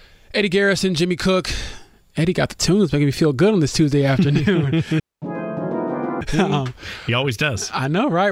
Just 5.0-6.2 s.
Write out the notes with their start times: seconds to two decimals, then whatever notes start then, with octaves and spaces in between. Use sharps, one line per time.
5.22 D3 F3 A3 C#4 E4 G#4
5.35 A3 C5
5.57 E3 F#3 C#4 D#4 F4
5.71 D3 G#3 B3 D#4 E4 A#4
5.87 B3 C#4 F4 G4 C5
6.03 D3 A#3 C4 F4 A4 B4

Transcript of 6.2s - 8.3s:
um, he always does. I know, right?